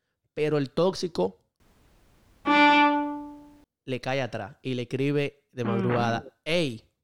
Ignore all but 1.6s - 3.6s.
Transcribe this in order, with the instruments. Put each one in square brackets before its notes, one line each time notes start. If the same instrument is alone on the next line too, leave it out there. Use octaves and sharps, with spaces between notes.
[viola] D4